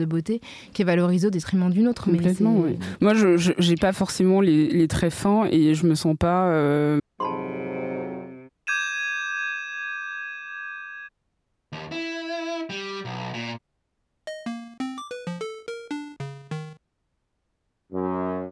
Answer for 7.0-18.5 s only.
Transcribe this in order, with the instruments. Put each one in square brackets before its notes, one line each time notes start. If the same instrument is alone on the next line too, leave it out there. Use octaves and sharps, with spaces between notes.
[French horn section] F2 F#3 [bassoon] G#2 [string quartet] C3 [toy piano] A5 B5 C6
[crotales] D6 G6 G#6 D#7 E7
[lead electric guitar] D#2
E4
G3
B1
A#2
[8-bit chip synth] D#5
A#3
C4
D6
B4
F3
A4
A#4
D4
C#3
D#3
[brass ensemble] F#2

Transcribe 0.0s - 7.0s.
beauté qui est valorisée au détriment d'une autre. Complètement. Moi je j'ai pas forcément les, les, traits fins et je me sens pas euh,